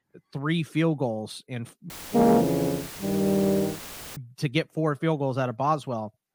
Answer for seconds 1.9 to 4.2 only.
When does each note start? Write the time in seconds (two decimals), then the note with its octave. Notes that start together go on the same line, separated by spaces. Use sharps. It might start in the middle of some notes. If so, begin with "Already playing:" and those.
2.12 F2 C#3 E3 G#3 A#3
3.00 G2 D#3 G3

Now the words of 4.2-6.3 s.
to get four field goals out of Boswell